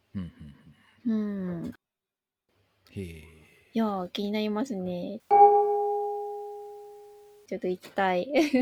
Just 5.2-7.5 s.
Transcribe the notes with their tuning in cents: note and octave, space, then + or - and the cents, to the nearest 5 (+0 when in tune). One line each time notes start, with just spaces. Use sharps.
G#4 +0 F5 +0 G#5 -45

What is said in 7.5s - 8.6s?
ちょっと行きたい。